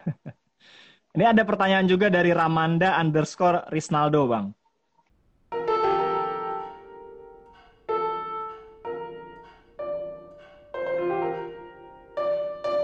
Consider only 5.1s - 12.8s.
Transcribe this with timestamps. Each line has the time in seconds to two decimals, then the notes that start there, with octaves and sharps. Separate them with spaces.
5.52 A#4
5.68 A4
5.83 G4
5.99 A#4
7.89 A4
8.85 A#4
9.79 D5
10.74 C5
10.86 C5
10.98 F4
11.10 G4
11.22 A#4
12.17 D5
12.64 D5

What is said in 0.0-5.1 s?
Ini ada pertanyaan juga dari Ramanda underscore Risnaldo, Bang.